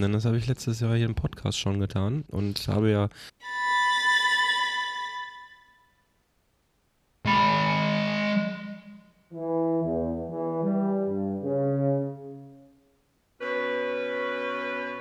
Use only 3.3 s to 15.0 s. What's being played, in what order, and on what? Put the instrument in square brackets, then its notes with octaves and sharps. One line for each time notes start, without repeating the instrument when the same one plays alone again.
[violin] B5 A6
[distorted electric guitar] G#3 B5
[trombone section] E3
E2
E3
G3
G2
C#3
[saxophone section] B2 C#4 B4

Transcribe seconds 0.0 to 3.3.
denn das habe ich letztes Jahr hier im Podcast schon getan und habe ja